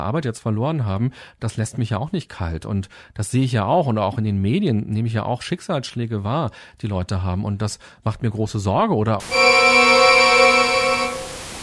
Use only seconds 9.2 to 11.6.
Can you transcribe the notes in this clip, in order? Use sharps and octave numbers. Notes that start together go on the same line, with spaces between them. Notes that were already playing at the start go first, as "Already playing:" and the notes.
B3 A#4 C5 C#6 E6 D7